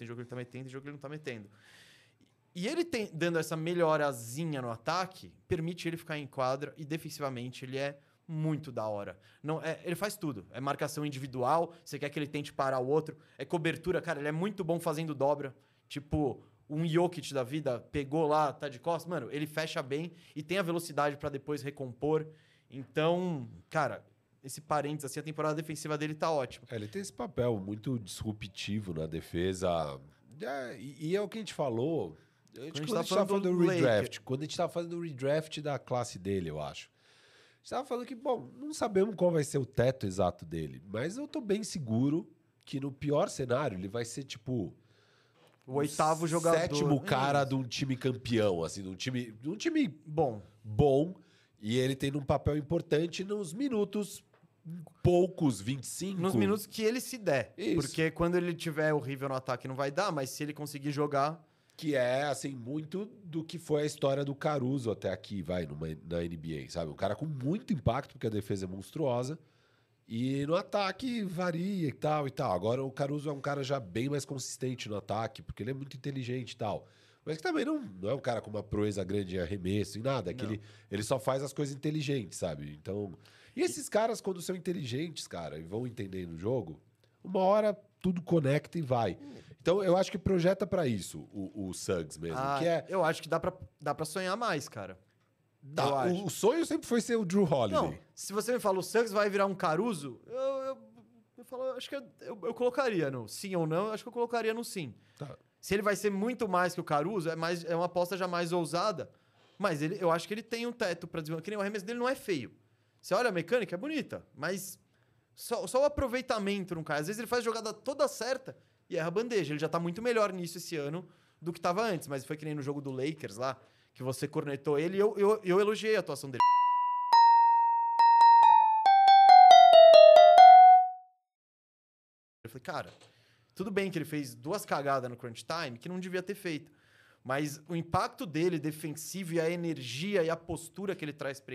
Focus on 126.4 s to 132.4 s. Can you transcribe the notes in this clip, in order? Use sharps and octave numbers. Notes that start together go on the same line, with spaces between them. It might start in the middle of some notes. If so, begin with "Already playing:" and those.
Already playing: B5
A#5
A#5
A#5
A5
G5
G5
F#5
F5
E5
D#5
F5
F#5